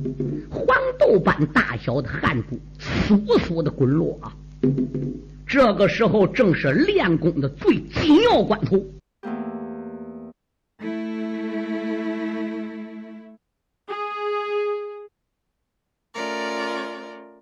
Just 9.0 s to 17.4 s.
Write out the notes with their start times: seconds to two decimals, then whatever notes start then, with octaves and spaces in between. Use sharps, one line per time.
9.23 E2 A3 A#3 G4
10.80 A3 E4
13.88 G#4
16.13 A3 C#4 F4 A#4 D5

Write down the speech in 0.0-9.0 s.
黄豆般大小的汗珠簌簌的滚落啊。这个时候正是练功的最紧要关头。